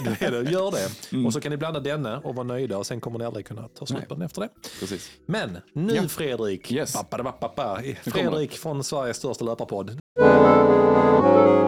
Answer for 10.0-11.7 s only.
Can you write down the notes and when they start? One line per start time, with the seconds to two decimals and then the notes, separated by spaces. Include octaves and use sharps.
10.18 F2 D3 G#3 B3 D4 B4
10.44 A4
10.69 G#4
10.94 G#4
11.19 G#2 F#3 C#4 F#4
11.35 A4
11.44 G#4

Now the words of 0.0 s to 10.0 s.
är det, gör det. Och så kan ni blanda denna och vara nöjda och sen kommer ni aldrig kunna ta slut på den efter det. Precis. Men nu Ja. Fredrik, Yes. pappa, pappa, Fredrik från Sveriges största löparpodd.